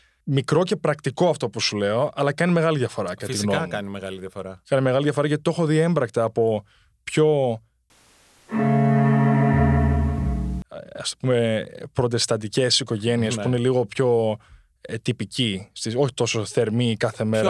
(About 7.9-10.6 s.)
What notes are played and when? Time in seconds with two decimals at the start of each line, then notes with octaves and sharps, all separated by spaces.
8.50 C#3 A3
9.53 D#2
10.18 B1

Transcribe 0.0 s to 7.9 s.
μικρό και πρακτικό αυτό που σου λέω, αλλά κάνει μεγάλη διαφορά. Κατά τη γνώμη Φυσικά μου. κάνει μεγάλη διαφορά. Κάνει μεγάλη διαφορά γιατί το έχω δει έμπρακτα από πιο